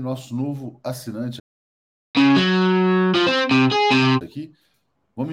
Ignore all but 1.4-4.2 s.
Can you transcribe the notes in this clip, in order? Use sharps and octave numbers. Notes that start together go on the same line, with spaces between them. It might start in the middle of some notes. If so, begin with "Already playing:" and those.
C#3
F#3
F3
C4
C3
G#4
C3